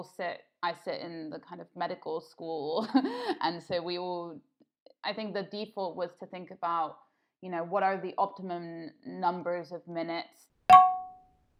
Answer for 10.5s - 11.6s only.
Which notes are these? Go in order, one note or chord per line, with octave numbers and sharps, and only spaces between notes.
F#5 C#6